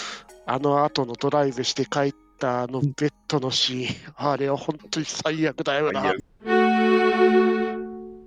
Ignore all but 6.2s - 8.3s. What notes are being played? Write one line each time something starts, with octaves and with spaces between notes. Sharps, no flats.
A3 F#4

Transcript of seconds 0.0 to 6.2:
あの後のドライブして帰ったあのベッドのシーン、あれは本当に最悪だよな最悪。